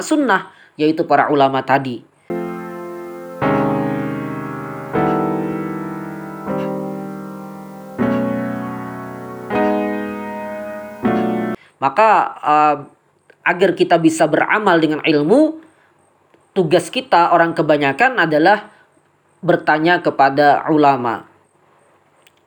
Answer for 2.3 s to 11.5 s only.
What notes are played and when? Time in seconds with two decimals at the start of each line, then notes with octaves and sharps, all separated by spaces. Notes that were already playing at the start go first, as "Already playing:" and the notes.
Already playing: F3 A3 C4 F4 A4
3.42 C3 D#3 G#3 C#4
4.93 D#3 G3 B3 E4 A4
6.46 D#3 G3 C4
7.99 B2 F#3 A3 C#4
9.50 G#3 B3 D#4
11.03 B2 F#3 A3 D4 F4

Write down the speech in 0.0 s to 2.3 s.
As-Sunnah, yaitu para ulama tadi.